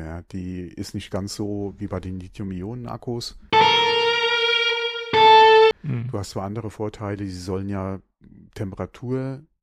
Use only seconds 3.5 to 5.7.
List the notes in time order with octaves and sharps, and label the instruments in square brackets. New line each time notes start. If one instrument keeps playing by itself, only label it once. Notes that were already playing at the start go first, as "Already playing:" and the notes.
[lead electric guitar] A4
A#4
A4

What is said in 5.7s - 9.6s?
Mhm. Du hast zwar andere Vorteile, sie sollen ja Temperatur,